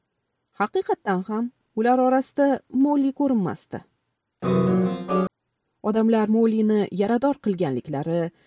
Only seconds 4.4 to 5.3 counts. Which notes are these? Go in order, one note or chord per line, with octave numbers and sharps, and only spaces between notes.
C2 F#2 E3 C4 D#5 C#6
A#2 F#3
F3 C4
F#3 C#4 D4 G4 G#4 F5